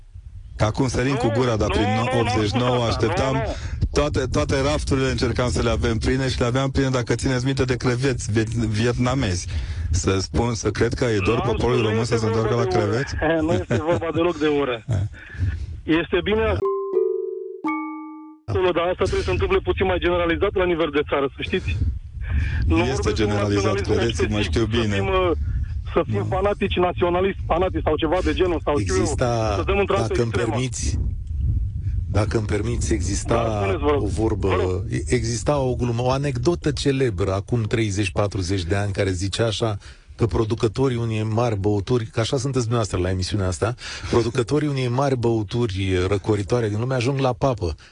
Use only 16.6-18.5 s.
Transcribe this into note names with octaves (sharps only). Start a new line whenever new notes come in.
G4 C6
F#4 G4 A4
D#4 A5 D6 C#7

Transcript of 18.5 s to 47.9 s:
acolo, dar asta trebuie să întâmple puțin mai generalizat la nivel de țară, să știți. Nu este generalizat, credeți-mă, știu bine. Să fim, uh, să fim no. fanatici naționaliști, fanatici sau ceva de genul, sau Exista, știu, să dăm dacă îmi permiți, dacă îmi permiți, exista da, o vorbă, exista o glumă, o anecdotă celebră acum 30-40 de ani care zicea așa, că producătorii unei mari băuturi, că așa sunteți dumneavoastră la emisiunea asta, producătorii unei mari băuturi răcoritoare din lume ajung la papă.